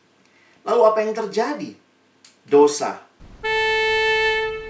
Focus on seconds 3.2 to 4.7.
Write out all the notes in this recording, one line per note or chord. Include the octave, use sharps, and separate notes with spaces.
A4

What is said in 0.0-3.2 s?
Lalu apa yang terjadi? Dosa